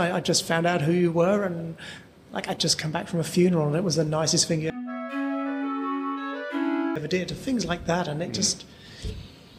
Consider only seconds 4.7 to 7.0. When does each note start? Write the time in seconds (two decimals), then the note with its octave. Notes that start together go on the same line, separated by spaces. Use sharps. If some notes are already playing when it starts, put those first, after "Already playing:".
Already playing: B3
4.86 C#5 E5
5.10 C#4 C#5 E5
5.27 C#5 E5
5.45 B4 D5
5.62 F#4 A4
5.80 F#4 A4
5.97 F#4 A4
6.15 A4 C#5
6.33 B4 D5
6.51 C#4 D4 E4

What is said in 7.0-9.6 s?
ever did. To things like that. And it mm. just,